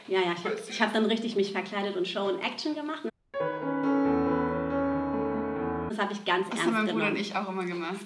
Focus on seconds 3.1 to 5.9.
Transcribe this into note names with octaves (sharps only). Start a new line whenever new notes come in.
C#5
D#3 B4
C#4 B4
C#4 A4
E2 A4
E2 B4
C#4
C#4
D#3
A3
A3
E2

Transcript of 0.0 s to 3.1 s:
ja, ja, ich habe hab dann richtig mich verkleidet und Show und Action gemacht und